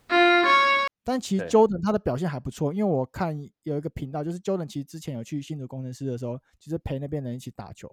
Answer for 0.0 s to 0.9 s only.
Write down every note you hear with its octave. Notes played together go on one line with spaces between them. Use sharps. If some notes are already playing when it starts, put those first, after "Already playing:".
F4
C#5